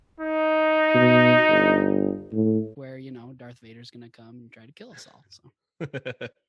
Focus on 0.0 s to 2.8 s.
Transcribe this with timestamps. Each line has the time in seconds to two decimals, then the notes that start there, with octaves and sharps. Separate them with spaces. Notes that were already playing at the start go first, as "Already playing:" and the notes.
0.20 D#4
0.95 B2
1.49 G1
2.33 A2